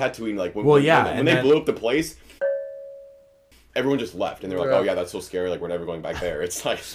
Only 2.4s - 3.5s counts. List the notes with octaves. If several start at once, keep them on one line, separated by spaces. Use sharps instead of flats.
C#5 D#5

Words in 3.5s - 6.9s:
everyone just left, and they're like, Yeah. "Oh yeah, that's so scary. Like we're never going back there." It's like,